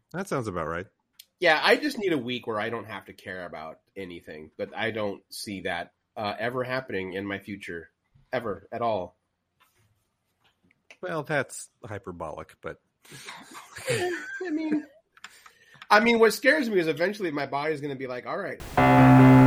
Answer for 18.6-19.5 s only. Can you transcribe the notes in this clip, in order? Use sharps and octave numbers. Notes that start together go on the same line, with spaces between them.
C2
C3
C2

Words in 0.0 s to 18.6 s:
That sounds about right. yeah. I just need a week where I don't have to care about anything, but I don't see that uh, ever happening in my future, ever at all. Well, that's hyperbolic, but I mean, I mean, what scares me is eventually my body's going to be like, "All right,